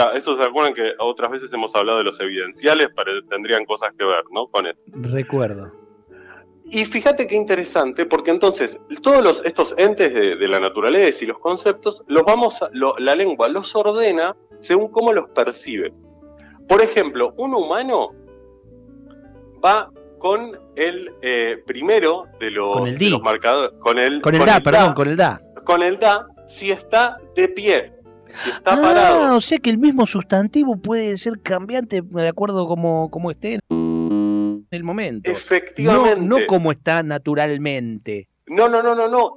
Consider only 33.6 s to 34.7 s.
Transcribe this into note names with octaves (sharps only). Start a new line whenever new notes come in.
E2
G#2